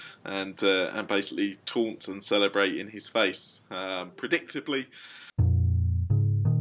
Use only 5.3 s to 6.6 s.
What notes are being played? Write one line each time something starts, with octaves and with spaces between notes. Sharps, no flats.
F2 A#2
G#2 C#3
A#2 D#3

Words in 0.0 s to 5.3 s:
and uh, and basically taunt and celebrate in his face. Um, predictably,